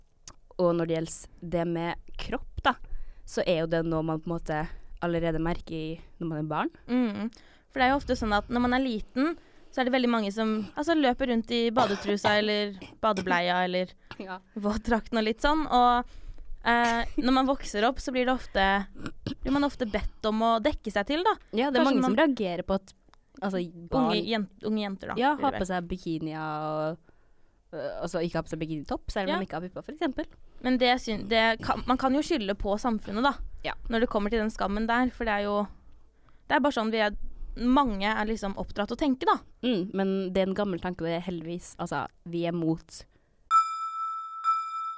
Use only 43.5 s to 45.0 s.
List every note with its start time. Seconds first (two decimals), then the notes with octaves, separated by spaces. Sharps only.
43.51 E6
44.44 E6